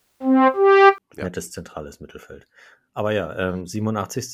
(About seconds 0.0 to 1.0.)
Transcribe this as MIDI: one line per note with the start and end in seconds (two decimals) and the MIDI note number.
0.23 0.47 60
0.56 0.88 67